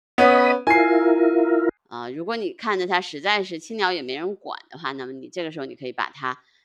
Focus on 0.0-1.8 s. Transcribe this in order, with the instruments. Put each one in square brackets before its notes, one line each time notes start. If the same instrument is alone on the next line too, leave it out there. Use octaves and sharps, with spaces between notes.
[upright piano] B3 C#4 [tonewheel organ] D#5 B5 D#6
[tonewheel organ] E4 F4 A#4 [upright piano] G#5 C7